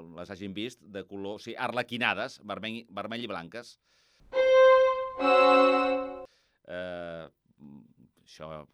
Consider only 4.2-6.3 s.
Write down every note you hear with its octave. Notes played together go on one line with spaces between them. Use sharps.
C5
C#4 F#4 C5 F#5 E6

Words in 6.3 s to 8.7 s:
Eh, això